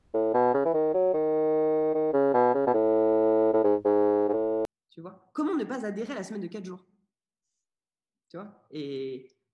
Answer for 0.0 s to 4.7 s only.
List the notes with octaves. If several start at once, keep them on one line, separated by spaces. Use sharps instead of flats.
A2
B2
C#3
E3
D#3
F#3
D#3
D#3
C#3
B2
C#3
B2
A2
A2
G#2
G#2
G#2
A2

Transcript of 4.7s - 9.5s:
Tu vois? Comment ne pas adhérer à la semaine de 4 jours? Tu vois? Et